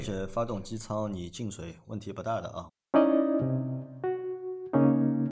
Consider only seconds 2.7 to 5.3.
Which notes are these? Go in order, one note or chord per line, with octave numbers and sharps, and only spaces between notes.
C#4 D#4 E4 D5 D#5
C3
F#4
C#3 A#3 C#4 D#4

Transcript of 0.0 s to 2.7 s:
且发动机舱你进水问题不大的啊。